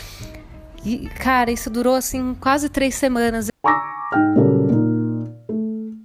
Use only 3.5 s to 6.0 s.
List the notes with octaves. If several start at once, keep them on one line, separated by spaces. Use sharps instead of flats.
G#5 A#5 C#6 D6 E6 A#6
G#2 G5 F6
A#2 C#3 F#3 G3 A#3 A4
A#2 D#4
A3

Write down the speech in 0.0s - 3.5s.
E, cara, isso durou assim quase três semanas.